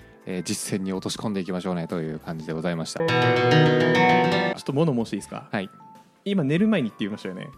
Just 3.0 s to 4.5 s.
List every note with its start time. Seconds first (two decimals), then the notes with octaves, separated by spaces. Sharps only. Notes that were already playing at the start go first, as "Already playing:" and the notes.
Already playing: E3
3.08 B2
3.22 A#2
3.36 B2
3.51 D#3
3.66 D#3
3.80 E3
3.95 F#3
4.09 F3
4.24 F3
4.32 G3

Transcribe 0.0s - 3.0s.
えー実践に落とし込んでいきましょうねという感じでございました。